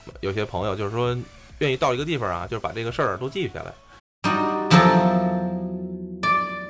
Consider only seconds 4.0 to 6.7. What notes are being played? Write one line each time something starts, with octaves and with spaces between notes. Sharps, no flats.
G3 D#4 F#4
E2 F3 F#3 A4 A#4
D5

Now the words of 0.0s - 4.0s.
有些朋友，就是说愿意到一个地方啊，就是把这个事儿都记下来，